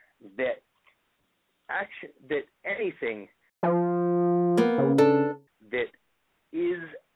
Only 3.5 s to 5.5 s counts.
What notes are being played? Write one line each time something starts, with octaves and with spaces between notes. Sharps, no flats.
F3
A#3 B3
C#3
D4 A4